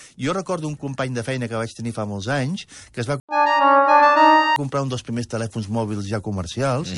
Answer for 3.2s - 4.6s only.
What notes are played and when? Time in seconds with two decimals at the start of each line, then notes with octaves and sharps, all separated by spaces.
3.32 D4 G#5
3.46 A#5
3.59 C#4
3.88 D4 G#5
4.02 A5
4.16 D#4 A#5